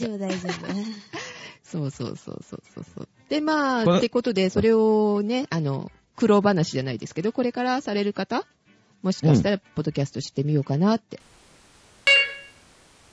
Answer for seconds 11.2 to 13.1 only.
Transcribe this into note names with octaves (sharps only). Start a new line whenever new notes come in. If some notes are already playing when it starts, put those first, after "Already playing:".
C#5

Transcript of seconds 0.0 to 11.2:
丈夫大丈夫。そうそうそうそうそうそう。で、まあ、ってことで、それをね、あの、苦労話じゃないですけど、これからされる方もしかしたら、ポッドキャストしてみようかなって。